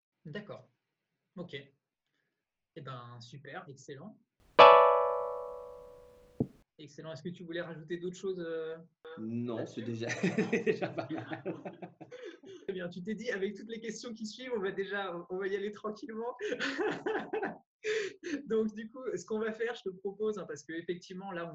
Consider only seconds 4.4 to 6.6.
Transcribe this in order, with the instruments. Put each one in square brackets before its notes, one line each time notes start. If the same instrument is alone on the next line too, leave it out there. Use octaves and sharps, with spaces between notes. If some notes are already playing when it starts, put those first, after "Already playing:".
[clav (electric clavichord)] B4 C#5 D5 E5 G#5 A5